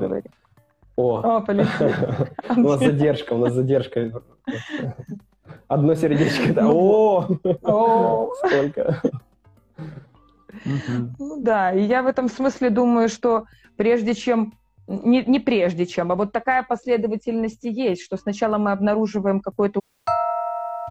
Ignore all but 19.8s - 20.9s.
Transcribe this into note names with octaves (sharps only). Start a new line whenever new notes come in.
E5 F5 A#5 E6